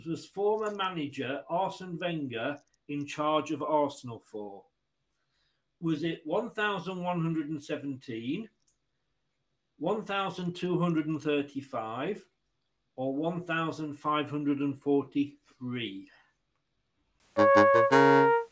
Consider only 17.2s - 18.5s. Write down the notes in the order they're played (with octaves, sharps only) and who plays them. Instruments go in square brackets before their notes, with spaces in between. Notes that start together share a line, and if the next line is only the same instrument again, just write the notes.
[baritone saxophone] G#2 [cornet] C#5
[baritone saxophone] G#2
A#2
[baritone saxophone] C#3 [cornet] A#4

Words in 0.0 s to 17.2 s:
was former manager Arsene Wenger in charge of Arsenal for? Was it 1,117, 1,235, or 1,543?